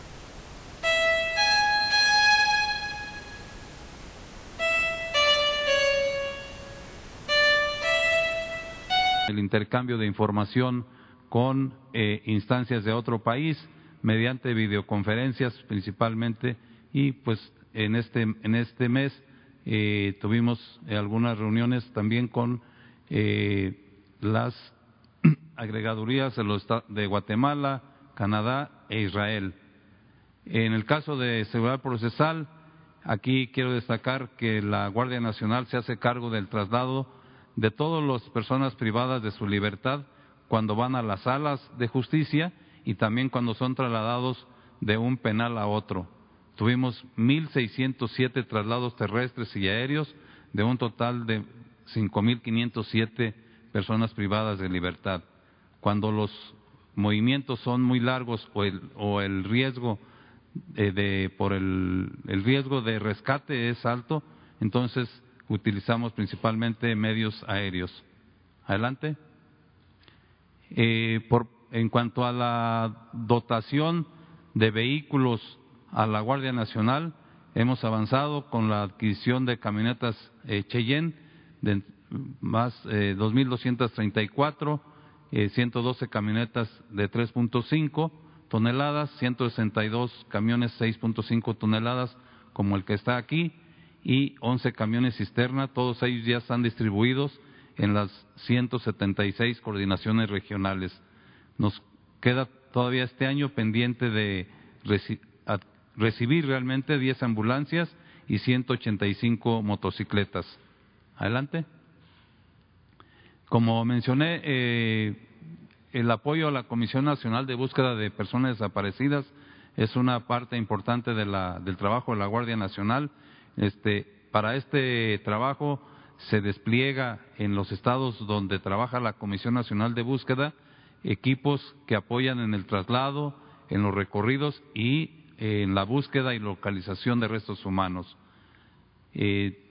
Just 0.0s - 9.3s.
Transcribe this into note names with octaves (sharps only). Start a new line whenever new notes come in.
E5
G#5
G#5
E5
D5
C#5
D5
E5
F#5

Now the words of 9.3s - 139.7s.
el intercambio de información con eh, instancias de otro país mediante videoconferencias principalmente y pues en este, en este mes eh, tuvimos eh, algunas reuniones también con eh, las agregadurías de, los, de Guatemala, Canadá e Israel. En el caso de seguridad procesal, aquí quiero destacar que la Guardia Nacional se hace cargo del traslado de todas las personas privadas de su libertad cuando van a las salas de justicia y también cuando son trasladados de un penal a otro. Tuvimos 1.607 traslados terrestres y aéreos de un total de 5.507 personas privadas de libertad. Cuando los movimientos son muy largos o el, o el riesgo eh, de, por el, el, riesgo de rescate es alto, entonces utilizamos principalmente medios aéreos. Adelante. Eh, por, en cuanto a la dotación de vehículos a la Guardia Nacional, hemos avanzado con la adquisición de camionetas eh, Cheyenne, de más eh, 2.234, eh, 112 camionetas de 3.5 toneladas, 162 camiones 6.5 toneladas, como el que está aquí, y 11 camiones cisterna, todos ellos ya están distribuidos en las 176 coordinaciones regionales. Nos queda todavía este año pendiente de recibir realmente 10 ambulancias y 185 motocicletas. Adelante. Como mencioné, eh, el apoyo a la Comisión Nacional de Búsqueda de Personas Desaparecidas es una parte importante de la, del trabajo de la Guardia Nacional. Este, para este trabajo se despliega en los estados donde trabaja la Comisión Nacional de Búsqueda equipos que apoyan en el traslado, en los recorridos y en la búsqueda y localización de restos humanos. Eh,